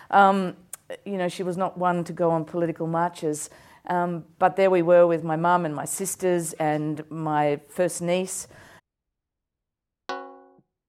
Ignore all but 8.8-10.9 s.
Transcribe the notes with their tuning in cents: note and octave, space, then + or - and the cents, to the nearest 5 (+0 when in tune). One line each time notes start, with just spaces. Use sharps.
C#4 -40 F#4 +0 B4 +0